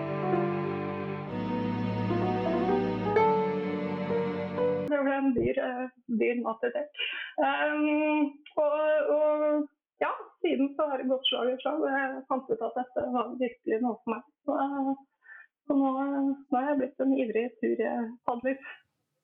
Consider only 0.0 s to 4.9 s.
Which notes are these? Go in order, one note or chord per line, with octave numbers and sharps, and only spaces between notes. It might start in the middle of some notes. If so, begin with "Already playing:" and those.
Already playing: G2 D3 G3 E4
F#4
F4
A1 A2 F#3 B3 D#4
F4
F#4
E4
F4
F#4
G4
G#4
G2 D3 F#3 A#3 D4 A4
A#4
B4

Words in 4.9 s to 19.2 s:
Det ble en dyr, eh, dyr natt i telt. Um, og, og, ja, siden så har det gått slag i slag. Jeg fant ut at dette var virkelig noe for meg. Så, så nå, nå er jeg blitt en ivrig turpadler.